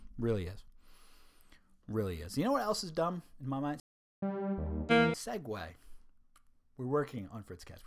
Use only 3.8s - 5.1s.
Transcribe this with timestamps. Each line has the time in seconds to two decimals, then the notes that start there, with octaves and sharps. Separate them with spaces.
4.22 G3
4.58 D#2
4.90 E3 A#3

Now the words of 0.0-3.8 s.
Really is. Really is. You know what else is dumb in my mind?